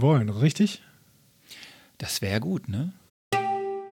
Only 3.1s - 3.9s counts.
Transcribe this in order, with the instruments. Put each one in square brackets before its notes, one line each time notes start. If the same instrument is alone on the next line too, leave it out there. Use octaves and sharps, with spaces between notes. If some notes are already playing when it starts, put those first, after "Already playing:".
[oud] G4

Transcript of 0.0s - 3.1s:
wollen, richtig? das wäre gut, ne?